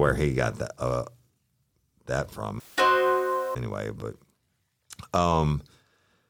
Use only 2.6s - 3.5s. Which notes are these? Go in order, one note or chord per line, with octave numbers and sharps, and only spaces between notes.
C4 F#4 C5 D#5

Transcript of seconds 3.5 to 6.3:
anyway, but um,